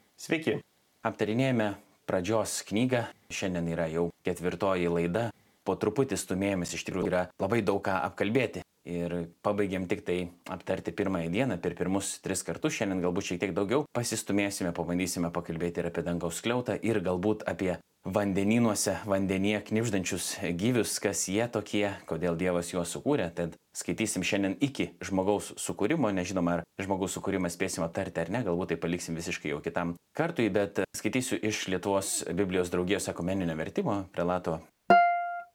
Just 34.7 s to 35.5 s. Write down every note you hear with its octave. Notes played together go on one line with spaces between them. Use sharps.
F5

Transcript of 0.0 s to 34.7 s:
Sveiki. Aptarinėjame pradžios knygą, šiandien yra jau ketvirtoji laida po truputį stumėjomės iš tikrųjų yra labai daug ką apkalbėti. Ir pabaigiam tik tai aptarti pirmąją dieną, per pirmus tris kartus, šiandien galbūt šiek tiek daugiau. Pasistumėsime, pabandysime pakalbėti ir apie dangaus kliautą, ir galbūt apie vandenynuose, vandenyje knipždančius gyvius, kas jie tokie, kodėl Dievas juos sukūrė. Tad skaitysim šiandien iki žmogaus sukūrimo, nežinoma, ar žmogaus sukūrimą spėsim aptarti ar ne, galbūt tai paliksim visiškai jau kitam kartui, bet skaitysiu iš Lietuvos Biblijos draugijos ekumeninio vertimo, prelato